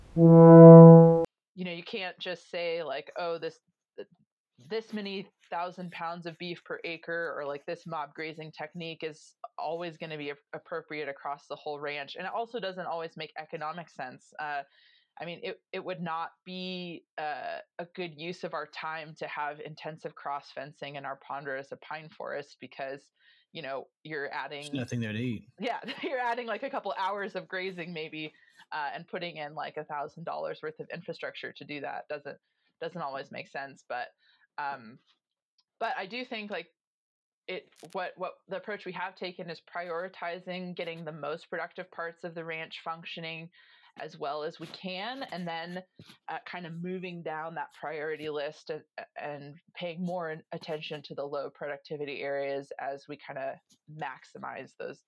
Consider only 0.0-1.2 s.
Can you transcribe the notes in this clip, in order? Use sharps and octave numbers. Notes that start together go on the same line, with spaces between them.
E3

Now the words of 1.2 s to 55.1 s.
you know, you can't just say like, oh, this this many thousand pounds of beef per acre or like this mob grazing technique is always going to be appropriate across the whole ranch and it also doesn't always make economic sense uh, i mean it, it would not be uh, a good use of our time to have intensive cross fencing in our ponderosa pine forest because you know you're adding There's nothing there to eat. Yeah you're adding like a couple hours of grazing maybe uh, and putting in like a thousand dollars worth of infrastructure to do that doesn't doesn't always make sense but um, but I do think like it what what the approach we have taken is prioritizing getting the most productive parts of the ranch functioning as well as we can, and then uh, kind of moving down that priority list and, and paying more attention to the low productivity areas as we kind of maximize those